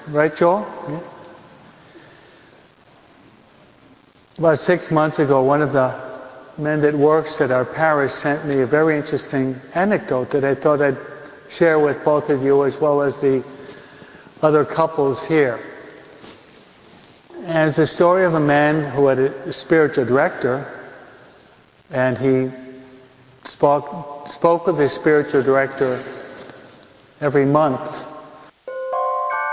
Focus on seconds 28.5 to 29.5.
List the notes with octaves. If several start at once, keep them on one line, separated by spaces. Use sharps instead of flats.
C5
D5 F5 F#5 C6 C#6
D5 A5 D6 F#6 G6 C#7